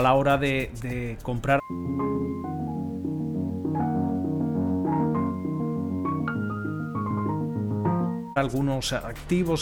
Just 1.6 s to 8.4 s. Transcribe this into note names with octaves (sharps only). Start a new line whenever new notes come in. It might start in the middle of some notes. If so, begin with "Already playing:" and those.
Already playing: C6
F2
C#3
G#3 C6
F2
F2
D#3 F#5
A#3
G#5
F#2
F#2
D#3
A#3
F#2
F#2
D#3
G#5
A#3 F#5
F#2
F#2
D#3
A#3
F#2
F#2
D#3 G#5
A#5
A#3
F#2 C6
F#2
D#3
A#3
F#2
F#2
D#3 C#6
A#3
F6
G#2
G#2 D#6
D#3
A#3
G#2 C#6
C6
G#2
C6
D#3 A#5
A#3
G#2
G#2
F3 A#5
A#3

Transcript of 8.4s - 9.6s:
algunos activos.